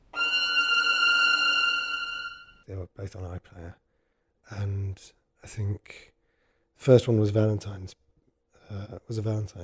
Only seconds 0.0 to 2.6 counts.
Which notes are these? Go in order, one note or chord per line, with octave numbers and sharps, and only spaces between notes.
F6 F#6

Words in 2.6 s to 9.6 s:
They were both on iPlayer, and I think the first one was Valentine's. Uh, was a Valentine's.